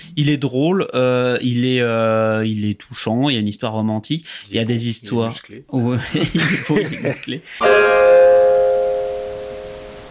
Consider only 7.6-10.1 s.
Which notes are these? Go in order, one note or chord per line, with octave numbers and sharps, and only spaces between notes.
G#4 C5 D#5 F5 C6 D6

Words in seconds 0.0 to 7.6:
Il est drôle, euh, il, est, euh, il est touchant, il y a une histoire romantique, il y a des histoires. Ouais, il est beau, il est musclé.